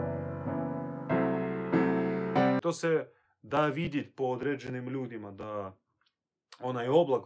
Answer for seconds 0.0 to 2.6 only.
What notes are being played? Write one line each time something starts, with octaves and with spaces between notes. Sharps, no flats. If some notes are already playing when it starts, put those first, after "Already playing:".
Already playing: F#1 F#2 E3 B3 E4 B4 D5
F#1 F#2 E3 B3 E4
C2 C3 F#3 A3 E4 C5 E5
C2 C3 F#3 A3 E4
C3 G3 C4 D5 F#5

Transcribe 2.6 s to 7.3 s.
to se da vidjeti po određenim ljudima da onaj oblak